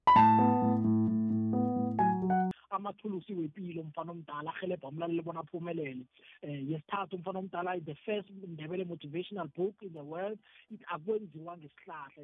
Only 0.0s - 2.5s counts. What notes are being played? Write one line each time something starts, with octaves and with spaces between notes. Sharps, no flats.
B5
A2 A5
B3
A2
A2
A2
A2
B3
A2
F#3 G#5
F#3
F#5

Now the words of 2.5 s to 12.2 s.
Amathulusi wempilo mfana omdala ahelebha umlaleli bona aphumelele. Um yesithathu mfana omdala the first ndebele motivational book in the world. Ithi akwenziwa ngesihlahla.